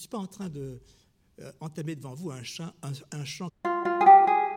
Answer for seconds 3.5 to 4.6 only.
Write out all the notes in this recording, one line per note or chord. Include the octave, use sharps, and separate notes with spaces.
F4
F4
G#4
G4
G#4